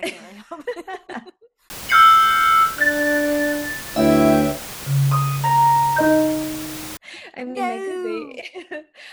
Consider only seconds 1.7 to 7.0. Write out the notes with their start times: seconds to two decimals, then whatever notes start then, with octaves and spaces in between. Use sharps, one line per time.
1.89 E6 F6 G6 C7 C#7 F#7
2.78 D4 F#6 A6
3.96 D2 E4 B4 C#5 E5 G5
4.86 C#3
5.11 D#6
5.44 A#5
5.96 D#4 D#5 G6